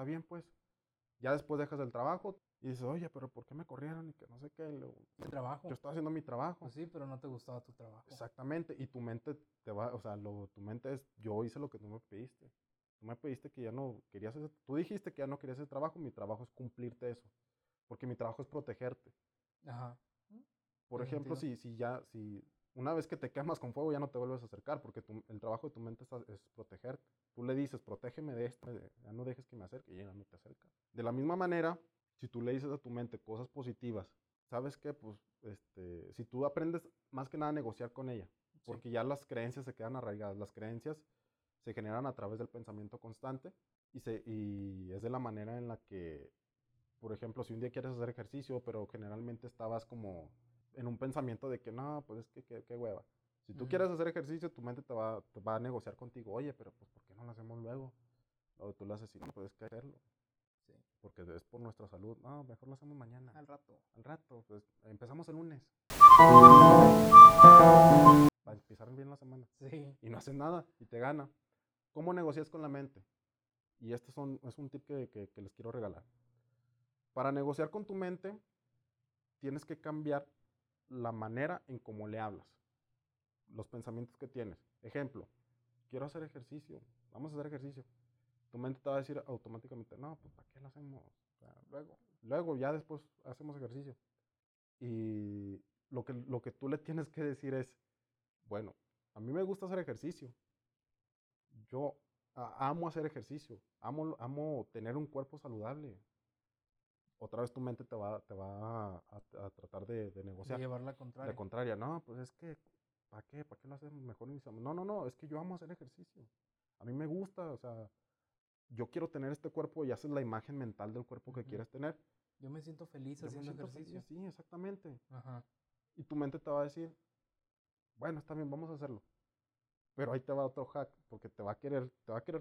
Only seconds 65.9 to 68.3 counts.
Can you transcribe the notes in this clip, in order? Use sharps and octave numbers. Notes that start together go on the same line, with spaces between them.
D6
C6
E3 B5
B2
C6
B2 D6
D3 C6
E3
F3
A3
D6
F3 D6
E3
E3
D3
D3 C6